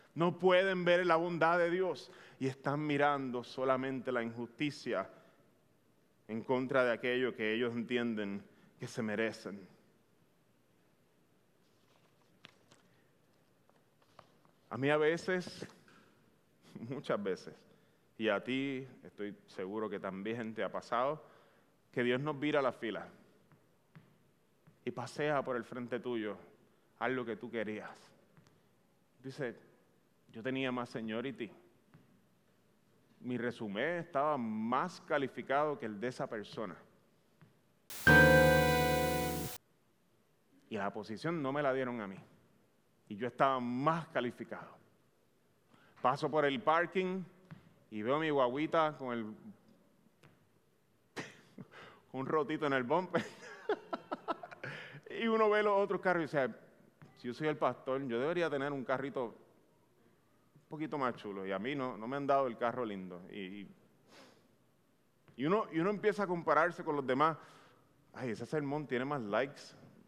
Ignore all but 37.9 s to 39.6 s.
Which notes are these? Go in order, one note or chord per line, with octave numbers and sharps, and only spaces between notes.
D#2 D3 F3 C#4 A#4 B4 F#5 G6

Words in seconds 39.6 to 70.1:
Y la posición no me la dieron a mí. Y yo estaba más calificado. Paso por el parking y veo mi guaguita con el un rotito en el bumper. y uno ve los otros carros y dice, si yo soy el pastor, yo debería tener un carrito poquito más chulo. Y a mí no, no me han dado el carro lindo. Y, y uno, y uno empieza a compararse con los demás. Ay, ese sermón tiene más likes.